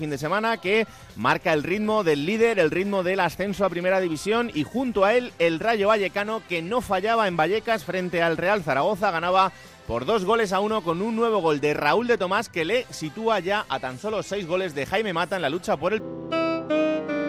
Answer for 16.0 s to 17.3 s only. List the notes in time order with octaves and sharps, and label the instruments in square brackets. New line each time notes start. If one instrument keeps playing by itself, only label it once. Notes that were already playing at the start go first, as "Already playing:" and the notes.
Already playing: [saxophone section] E2 C3 E3
E4
F#2 D#3 G#3 D#4
D4